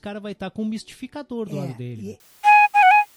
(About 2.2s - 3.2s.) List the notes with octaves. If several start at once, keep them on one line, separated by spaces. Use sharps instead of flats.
G#5
G#5
F#5
G#5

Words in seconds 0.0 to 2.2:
cara vai estar com um mistificador do É, lado dele.